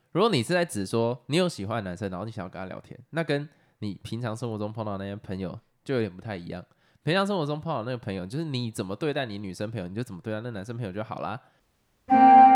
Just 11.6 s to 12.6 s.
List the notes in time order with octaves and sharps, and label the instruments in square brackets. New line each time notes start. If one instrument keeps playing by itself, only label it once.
[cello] A#3 C4 [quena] G5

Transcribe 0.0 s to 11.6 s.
如果你是在指说你有喜欢的男生，然后你想要跟他聊天，那跟你平常生活中碰到那些朋友就有点不太一样。平常生活中碰到那个朋友，就是你怎么对待你女生朋友，你就怎么对待那男生朋友就好啦，